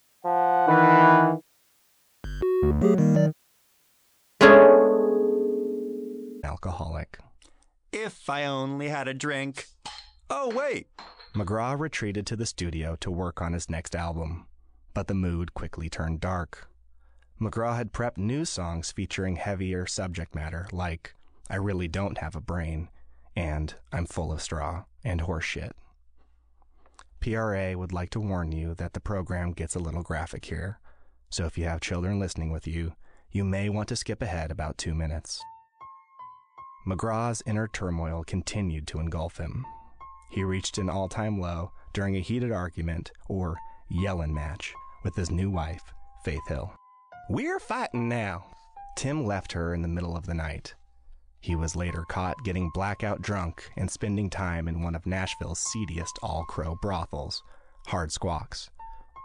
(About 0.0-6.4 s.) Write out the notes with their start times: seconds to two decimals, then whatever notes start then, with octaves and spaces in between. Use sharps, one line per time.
0.25 F3 F#5
0.68 D#3 E3 B4
2.24 G1
2.42 F#4
2.62 D2
2.82 F#3 A3 G4 G#4
2.98 D#3 G3 A#3
3.15 F#3 D5
4.41 G#3 A3 B3 C#4 D4 G#4